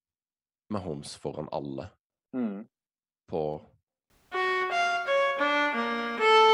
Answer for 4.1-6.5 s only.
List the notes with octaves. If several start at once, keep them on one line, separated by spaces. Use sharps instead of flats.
F#4
F5
C#5
D4
A#3
A4